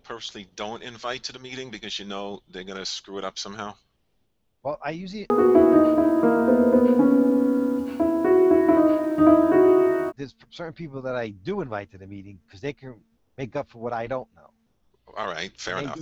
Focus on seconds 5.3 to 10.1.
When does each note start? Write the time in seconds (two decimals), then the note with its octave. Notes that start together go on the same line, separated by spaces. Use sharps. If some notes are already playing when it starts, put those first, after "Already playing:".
Already playing: A#3 B3 G#4
5.38 F#4
5.55 E4
5.72 D#4
5.98 E4
6.23 A#3
6.48 B3
6.73 B3
6.99 C#4
8.00 E4
8.24 F#4
8.51 E4
8.68 E4
8.76 D#4
9.18 D#4
9.27 E4
9.52 F#4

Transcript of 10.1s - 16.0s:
there's certain people that I do invite to the meeting because they can make up for what I don't know. All right, fair they enough. They